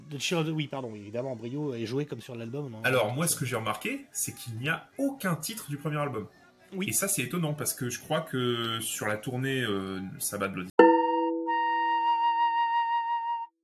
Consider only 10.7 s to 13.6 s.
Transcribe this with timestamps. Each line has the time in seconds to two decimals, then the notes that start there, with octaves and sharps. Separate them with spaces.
10.79 E4 B4 A#5
11.47 A#5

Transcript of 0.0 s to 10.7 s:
de Children oui, pardon, évidemment, Embryo est joué comme sur l'album. Alors moi, ce que j'ai remarqué, c'est qu'il n'y a aucun titre du premier album. Oui. Et ça, c'est étonnant parce que je crois que sur la tournée euh, Sabbath Bloody